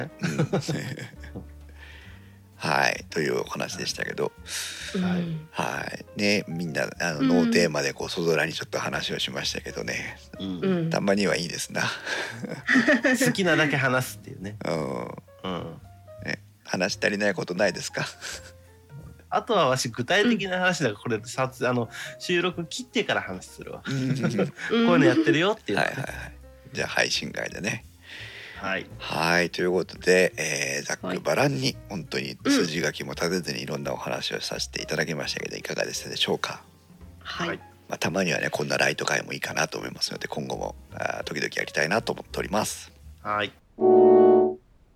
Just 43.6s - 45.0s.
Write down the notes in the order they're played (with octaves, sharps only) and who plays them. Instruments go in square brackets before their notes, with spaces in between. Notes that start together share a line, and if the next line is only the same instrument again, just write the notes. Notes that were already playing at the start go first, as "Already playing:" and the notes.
[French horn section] A#2 A3 D#4 F#4